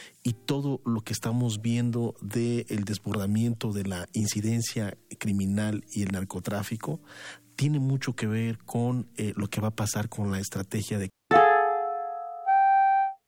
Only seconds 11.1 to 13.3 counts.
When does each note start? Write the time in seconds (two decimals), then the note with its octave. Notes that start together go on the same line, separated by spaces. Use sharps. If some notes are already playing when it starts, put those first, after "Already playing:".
11.31 G#4 A4 F5 F#5 E6
12.47 G5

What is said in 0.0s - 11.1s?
y todo lo que estamos viendo del el desbordamiento de la incidencia criminal y el narcotráfico tiene mucho que ver con eh, lo que va a pasar con la estrategia de